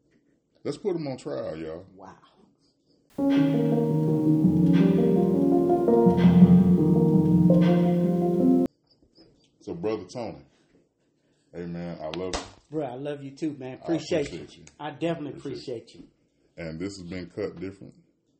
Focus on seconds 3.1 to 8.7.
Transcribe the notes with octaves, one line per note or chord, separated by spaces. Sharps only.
C#4
D#3
A#3
A#3
D#3
D#3
D#3
F2
C#4
G3
A#3
F4
C#4
F4
F4
A#3
F2
F2
F2
F2
D#3
A#3
F2
F2
C5
F4
F4
G3
F4
C4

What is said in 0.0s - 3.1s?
Let's put him on trial, y'all. Wow.